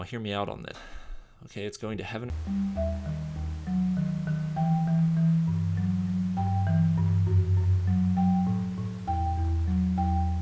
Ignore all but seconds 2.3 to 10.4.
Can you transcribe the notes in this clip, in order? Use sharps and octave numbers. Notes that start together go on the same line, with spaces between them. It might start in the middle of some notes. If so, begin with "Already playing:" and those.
Already playing: D#2
G3
D#2 E5
D#3
D#2
F#3
D#3
D#3
E3 G5
E3
E3
G2
F#3
F#3
G2 G5
E3
G2
F#2
F#2
F#3
F#3 G5
A2
A2
E2 G5
E2
F#3
E2 G5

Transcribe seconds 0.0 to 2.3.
hear me out on this. Okay, it's going to heaven